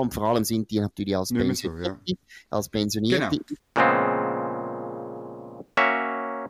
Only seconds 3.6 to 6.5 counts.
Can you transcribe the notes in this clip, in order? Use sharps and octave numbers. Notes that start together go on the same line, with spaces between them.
A#2 C#3 F3 G#3 B3 C4
A#3 C#4 F#4 C#5 E5